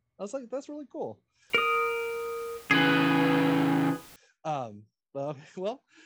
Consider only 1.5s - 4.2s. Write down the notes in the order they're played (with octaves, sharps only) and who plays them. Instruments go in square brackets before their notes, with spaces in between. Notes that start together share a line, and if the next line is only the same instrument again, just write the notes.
[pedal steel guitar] A#4 D#6
[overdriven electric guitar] C#3 E3 [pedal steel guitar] G#4 B4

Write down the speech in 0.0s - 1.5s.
I was like, that's really cool.